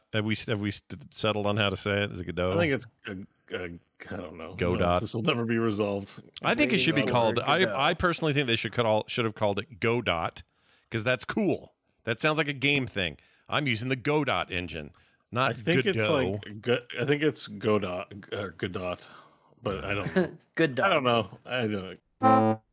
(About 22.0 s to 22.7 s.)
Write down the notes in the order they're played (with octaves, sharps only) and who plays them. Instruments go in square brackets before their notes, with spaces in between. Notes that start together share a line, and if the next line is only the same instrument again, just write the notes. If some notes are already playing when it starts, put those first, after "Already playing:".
[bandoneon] A2 C4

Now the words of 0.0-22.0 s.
Have we have we st- settled on how to say it? Is it Godot? I think it's. Uh, uh, I don't know. Godot. This will never be resolved. I think it should be called. I I personally think they should call should have called it Godot because that's cool. That sounds like a game thing. I'm using the Godot engine, not I think Godot. it's like. Go- I think it's Godot. Or Godot. But I don't. know. Good I don't know. I don't know.